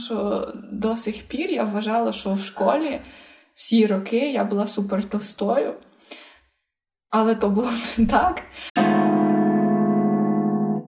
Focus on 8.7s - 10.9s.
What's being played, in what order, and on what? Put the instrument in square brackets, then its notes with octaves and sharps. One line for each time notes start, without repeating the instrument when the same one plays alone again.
[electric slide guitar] D#3 G#3 A3 B3 D#4 F4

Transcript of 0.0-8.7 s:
що до сих пір я вважала, що в школі всі роки я була супер товстою. Але то було не так.